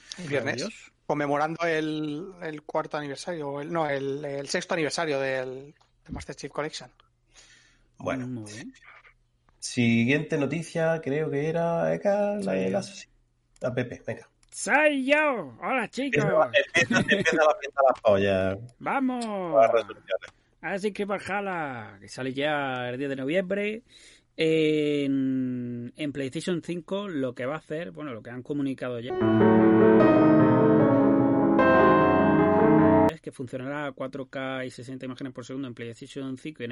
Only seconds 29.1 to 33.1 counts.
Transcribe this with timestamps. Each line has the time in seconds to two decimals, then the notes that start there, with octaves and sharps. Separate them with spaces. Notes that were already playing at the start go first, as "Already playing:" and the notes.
Already playing: F#4
29.21 A2
29.40 F#3 A3
29.60 A2
29.80 F#3 A3
30.00 C3 D#4 D#5
30.20 D#3 A3
30.40 C3
30.60 D#3 A3
30.80 C3 C#4 C#5
31.00 E3 G#3
31.19 C3
31.39 E3 G#3
31.59 F#2 C4 C5
31.74 F#4
31.79 D#3 G#3 G#4
31.99 F#2
32.19 D#3 G#3
32.39 F#2 G#4
32.58 D#3 A3
32.79 F#2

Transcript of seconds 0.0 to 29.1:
El viernes. Conmemorando el, el cuarto aniversario, el, no, el, el sexto aniversario del, del Master Chief Collection. Bueno, Muy bien. siguiente noticia, creo que era Eka, la Sí. del asesino. A Pepe, venga. ¡Soy yo! ¡Hola, chicos! Empieza, empieza la fiesta de las pollas. ¡Vamos! Las. Así que Valhalla, que sale ya el 10 de noviembre. En, en PlayStation 5 lo que va a hacer, bueno, lo que han comunicado ya